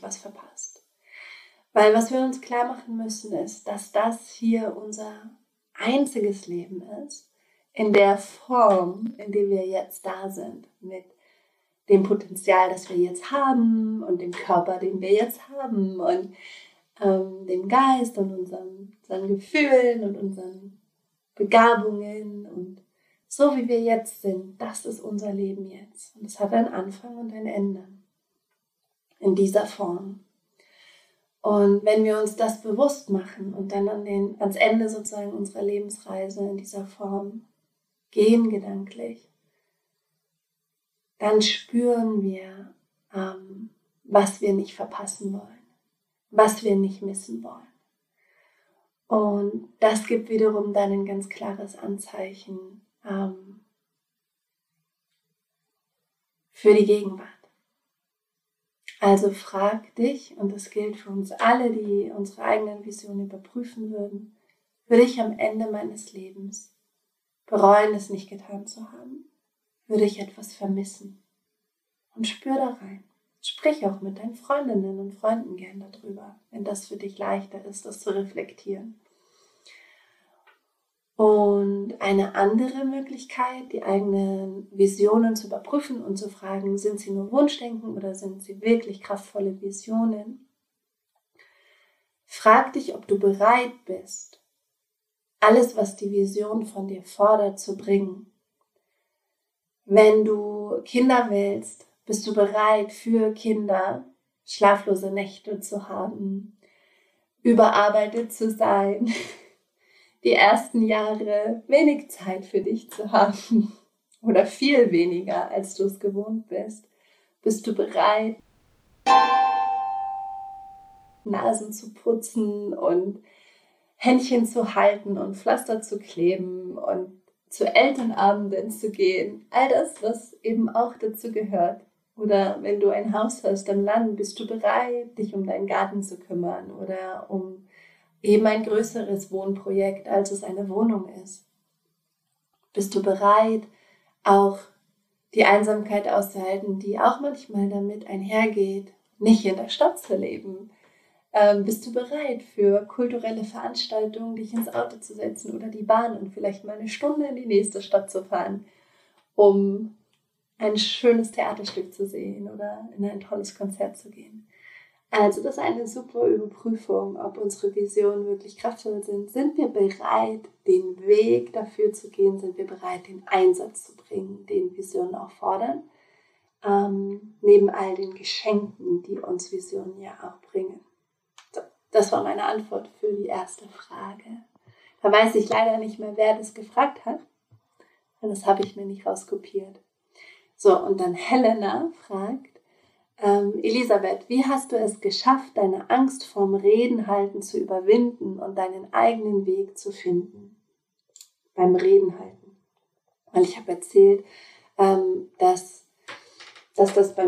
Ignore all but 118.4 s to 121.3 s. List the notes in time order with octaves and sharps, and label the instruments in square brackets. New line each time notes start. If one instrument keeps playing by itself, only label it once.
[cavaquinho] G5 A5 C6